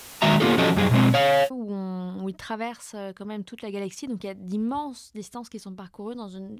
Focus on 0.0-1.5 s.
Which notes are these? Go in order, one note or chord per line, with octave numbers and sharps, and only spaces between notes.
D#3 G#3 F#4 E5 A#5
A#3 B3 F4 G4 A4
F3 C#4 F#4 G4 A4 D#5
F#2 G3 G#4
B2 G#3 C4
C#5 F5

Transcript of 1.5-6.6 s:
où, on, où il traverse euh, quand même toute la galaxie. Donc il y a d'immenses distances qui sont parcourues dans une,